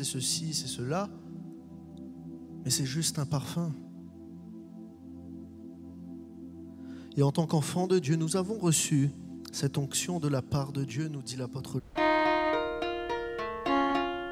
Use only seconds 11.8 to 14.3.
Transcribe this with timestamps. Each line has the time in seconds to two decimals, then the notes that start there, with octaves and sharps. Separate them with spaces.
11.97 D#4 F4
12.25 F4
12.53 A#4
12.82 F4
13.09 A#4
13.38 A3
13.66 C#4 F4
13.95 F4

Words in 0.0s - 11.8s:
ceci, c'est cela. Mais c'est juste un parfum. Et en tant qu'enfant de Dieu, nous avons reçu cette onction de la part de Dieu, nous dit l'apôtre